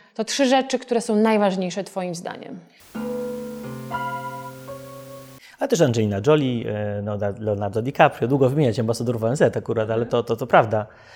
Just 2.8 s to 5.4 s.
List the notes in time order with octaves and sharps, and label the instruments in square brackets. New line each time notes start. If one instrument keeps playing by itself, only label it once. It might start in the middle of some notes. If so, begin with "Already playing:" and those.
[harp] D2 B3 F6
C3
[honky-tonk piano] F5 B5 F6
C#5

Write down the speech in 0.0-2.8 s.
To trzy rzeczy, które są najważniejsze Twoim zdaniem